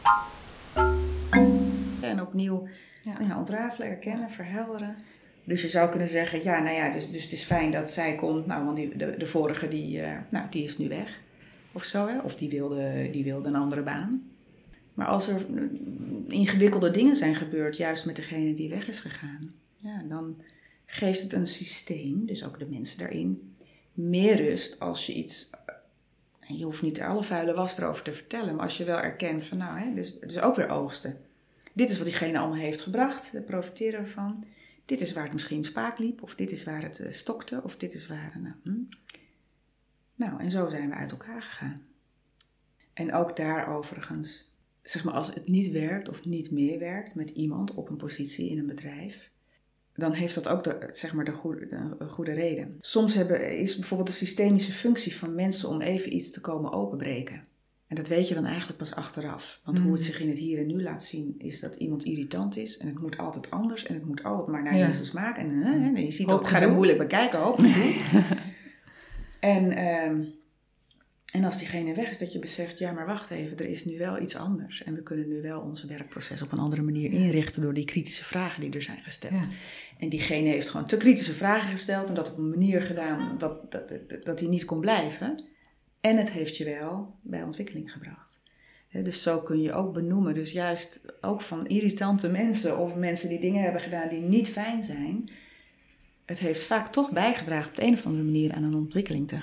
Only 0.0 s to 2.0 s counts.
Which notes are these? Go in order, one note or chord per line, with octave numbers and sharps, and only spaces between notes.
G#5 A#5 C6 D6 D#6 F6
D2 F#4 A5 E6 F6
G3 A3 C4 C#4 B4 F5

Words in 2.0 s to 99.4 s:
En opnieuw Ja. nou ja, ontrafelen, erkennen, verhelderen. Dus je zou kunnen zeggen, ja, nou ja, dus, dus het is fijn dat zij komt. Nou, want die, de, de vorige, die, eh, nou, die is nu weg. Of zo, hè. Of die wilde, die wilde een andere baan. Maar als er mm, ingewikkelde dingen zijn gebeurd, juist met degene die weg is gegaan. Ja, dan geeft het een systeem, dus ook de mensen daarin, meer rust als je iets en je hoeft niet alle vuile was erover te vertellen, maar als je wel erkent van nou, hè, dus, dus ook weer oogsten. Dit is wat diegene allemaal heeft gebracht, daar profiteren we van. Dit is waar het misschien spaak liep, of dit is waar het eh, stokte, of dit is waar. Nou, hm. nou, en zo zijn we uit elkaar gegaan. En ook daar overigens, zeg maar, als het niet werkt of niet meer werkt met iemand op een positie in een bedrijf, dan heeft dat ook de, zeg maar de, goede, de- goede reden. Soms hebben, is bijvoorbeeld de systemische functie van mensen om even iets te komen openbreken. En dat weet je dan eigenlijk pas achteraf. Want hoe het zich in het hier en nu laat zien, is dat iemand irritant is. En het moet altijd anders. En het moet altijd maar naar Ja. je smaak. En, hè, hè, en je ziet ook, gaat er moeilijk bekijken, hoop en, ehm, en als diegene weg is, dat je beseft, ja maar wacht even, er is nu wel iets anders. En we kunnen nu wel onze werkproces op een andere manier inrichten door die kritische vragen die er zijn gesteld. Ja. En diegene heeft gewoon te kritische vragen gesteld en dat op een manier gedaan dat, dat, dat, dat hij niet kon blijven. En het heeft je wel bij ontwikkeling gebracht. Dus zo kun je ook benoemen, dus juist ook van irritante mensen of mensen die dingen hebben gedaan die niet fijn zijn. Het heeft vaak toch bijgedragen op de een of andere manier aan een ontwikkeling ten